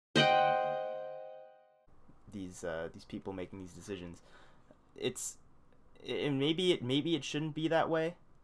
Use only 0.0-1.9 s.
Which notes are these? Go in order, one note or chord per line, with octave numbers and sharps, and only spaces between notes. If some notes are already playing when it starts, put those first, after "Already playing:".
C5 D#5 F#5 G5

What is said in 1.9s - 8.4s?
these uh these people making these decisions it's and maybe it maybe it shouldn't be that way